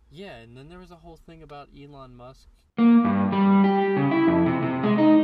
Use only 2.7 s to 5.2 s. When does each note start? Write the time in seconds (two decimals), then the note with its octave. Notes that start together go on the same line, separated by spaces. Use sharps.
2.78 A#3
3.05 G2
3.32 G3
3.64 G4
3.97 C#3
4.11 E4
4.28 F2
4.46 C3
4.62 C3
4.83 G#3
4.98 D#4